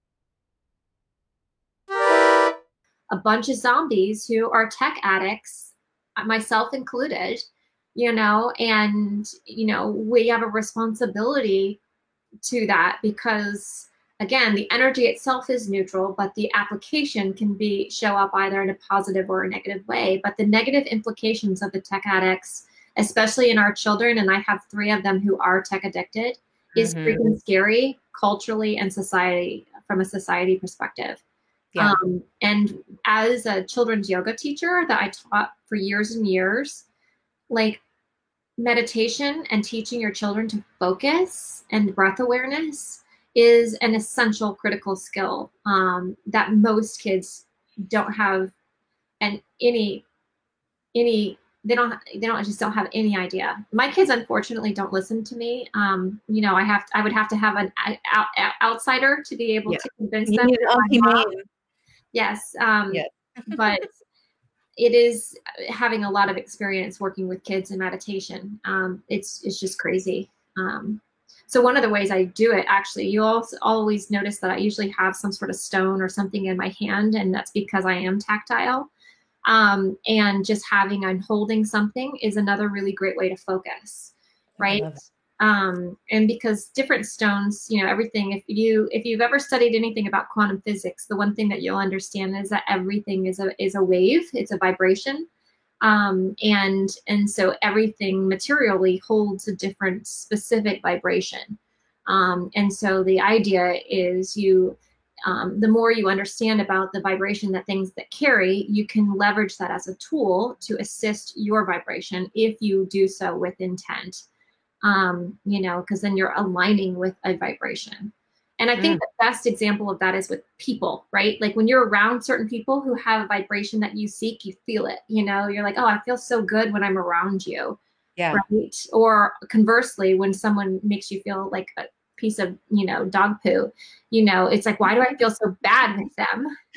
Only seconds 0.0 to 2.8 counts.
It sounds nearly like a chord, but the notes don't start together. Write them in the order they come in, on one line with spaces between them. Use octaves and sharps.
G4 A#4 D5 B4 E4